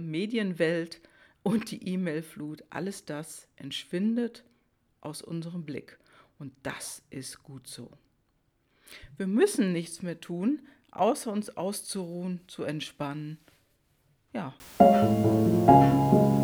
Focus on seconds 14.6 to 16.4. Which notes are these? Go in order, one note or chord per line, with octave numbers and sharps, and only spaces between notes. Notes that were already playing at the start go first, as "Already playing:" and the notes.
G#3 C#5 F5
A2
A2
F3
C#2 F5 G#5
C#3
G#3